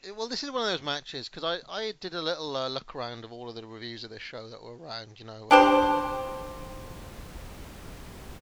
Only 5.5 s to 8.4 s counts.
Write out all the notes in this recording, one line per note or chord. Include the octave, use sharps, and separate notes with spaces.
D4 G4 C5